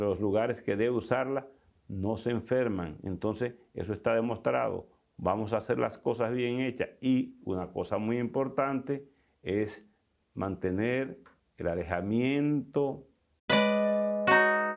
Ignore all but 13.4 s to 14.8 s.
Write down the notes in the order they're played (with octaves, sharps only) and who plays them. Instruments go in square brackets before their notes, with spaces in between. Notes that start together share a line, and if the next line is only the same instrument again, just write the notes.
[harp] G#3 D#5 [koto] B4 D5
[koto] D#4 F#4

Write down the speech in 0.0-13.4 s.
los lugares que debe usarla, no se enferman. Entonces, eso está demostrado. Vamos a hacer las cosas bien hechas. Y una cosa muy importante es mantener el alejamiento,